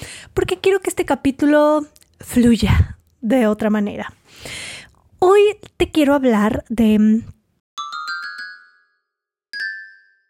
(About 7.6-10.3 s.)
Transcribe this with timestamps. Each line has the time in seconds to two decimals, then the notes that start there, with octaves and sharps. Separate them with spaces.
7.78 D6 E6
7.92 D#6 F6
8.08 F6 G6
8.23 F#6 G#6
8.38 F#6 G#6
9.53 G#6
9.60 G6 A6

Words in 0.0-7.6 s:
porque quiero que este capítulo fluya de otra manera. Hoy te quiero hablar de mm,